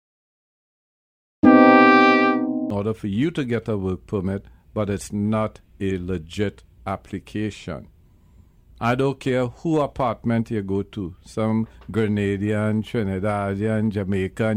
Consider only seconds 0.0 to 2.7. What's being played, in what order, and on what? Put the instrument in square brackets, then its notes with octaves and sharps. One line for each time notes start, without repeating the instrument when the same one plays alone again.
[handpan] B3 C4 D#4 [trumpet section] G4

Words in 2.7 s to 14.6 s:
order for you to get a work permit, but it's not a legit application. I don't care who apartment you go to, some Grenadian, Trinidadian, Jamaican,